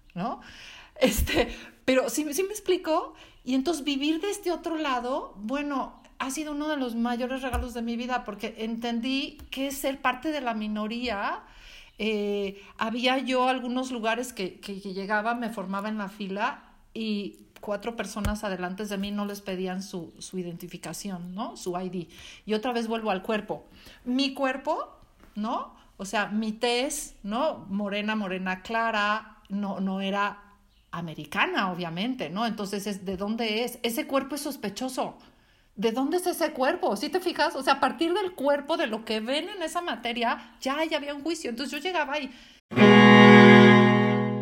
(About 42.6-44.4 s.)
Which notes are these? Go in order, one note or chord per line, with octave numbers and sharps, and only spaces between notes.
B2 G#3